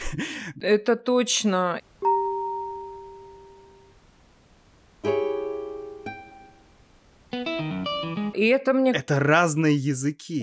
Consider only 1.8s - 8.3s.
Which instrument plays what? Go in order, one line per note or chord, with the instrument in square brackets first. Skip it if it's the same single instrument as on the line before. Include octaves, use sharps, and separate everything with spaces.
[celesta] G4 A#5
[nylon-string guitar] E4 G4 G#4 B4 C#5
G5
[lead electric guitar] B3
E4
D#3
F#2
D5
E3
G#3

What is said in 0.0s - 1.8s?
Это точно.